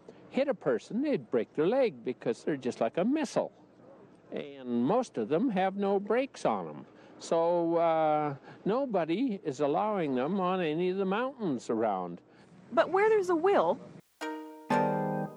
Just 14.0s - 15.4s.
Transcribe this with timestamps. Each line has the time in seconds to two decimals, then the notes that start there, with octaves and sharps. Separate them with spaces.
14.21 D#4 A#4
14.70 D#3 G3 B3 G#4 A#4 C5 D5 A5